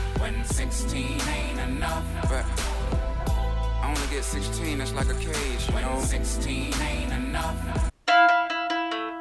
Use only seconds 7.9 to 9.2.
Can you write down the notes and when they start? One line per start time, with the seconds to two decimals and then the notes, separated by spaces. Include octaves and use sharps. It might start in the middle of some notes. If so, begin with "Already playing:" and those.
8.08 E4 F5
8.29 E4
8.50 E4
8.70 E4
8.91 A3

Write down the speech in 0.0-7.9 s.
When 16 ain't enough. But I only get 16, it's like a cage, you know. 16 ain't enough.